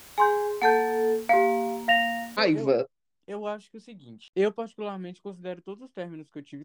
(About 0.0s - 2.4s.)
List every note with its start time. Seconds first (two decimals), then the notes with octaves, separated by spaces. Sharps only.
0.18 G#4 G#5 C6 G6
0.62 A#3 A4 F#5 A5 G6
1.29 A#3 G4 F5
1.88 F5 A#6 F7